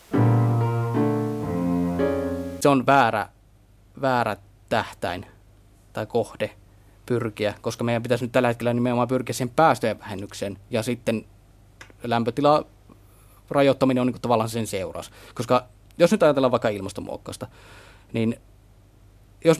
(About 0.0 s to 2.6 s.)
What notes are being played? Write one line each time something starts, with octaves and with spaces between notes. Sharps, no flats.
A#2 D3 G3 B3
A#4
D3 A3
F2
C#4 G#4 D5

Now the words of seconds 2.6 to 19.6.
se on väärä, väärä tähtäin tai kohde pyrkiä, koska meidän pitäisi nyt tällä hetkellä nimenomaan pyrkiä siihen päästöjen vähennykseen ja sitten lämpötila rajoittaminen on niin tavallaan sen seuraus. Koska jos nyt ajatellaan vaikka ilmastonmuokkausta, niin jos